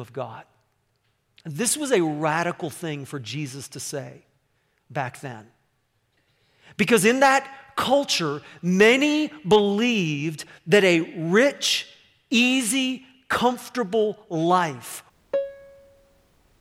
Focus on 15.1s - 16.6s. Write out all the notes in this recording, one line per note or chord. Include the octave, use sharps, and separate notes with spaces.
C#5